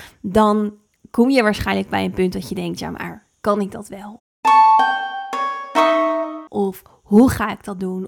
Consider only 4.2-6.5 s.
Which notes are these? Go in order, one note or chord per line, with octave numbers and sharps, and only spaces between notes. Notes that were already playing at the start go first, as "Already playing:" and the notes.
A5 C#6
G5
C#5
D#4 E5 C#6 D#6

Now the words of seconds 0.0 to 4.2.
dan kom je waarschijnlijk bij een punt dat je denkt, ja maar kan ik dat wel?